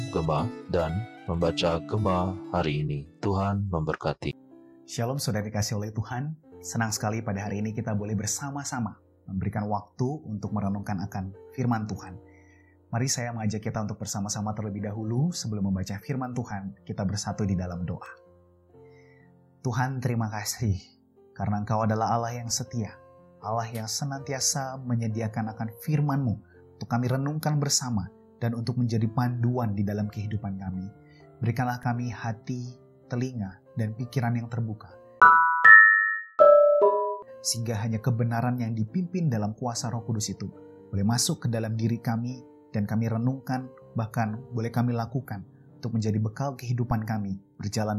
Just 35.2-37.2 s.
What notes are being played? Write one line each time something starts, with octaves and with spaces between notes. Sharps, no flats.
B5 D6 E6 F#6
E6 A6 A#6
D5 D#5 E6
G#4 D#5 B5